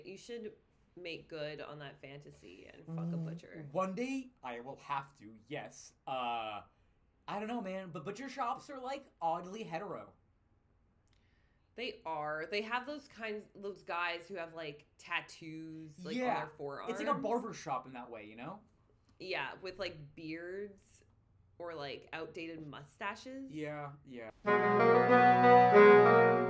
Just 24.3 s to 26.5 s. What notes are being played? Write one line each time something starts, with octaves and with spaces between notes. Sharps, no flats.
B2 F#3 G#3
G#3
A#3
B3
B2 F#3 B3
B3
B2 F#3 G#3
A#3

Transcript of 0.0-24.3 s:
You should make good on that fantasy and fuck a butcher. One day I will have to. Yes. Uh, I don't know, man, but butcher shops are like oddly hetero. They are. They have those kinds, those guys who have like tattoos, like on their forearms. It's like a barber shop in that way, you know? Yeah, with like beards or like outdated mustaches. Yeah, yeah.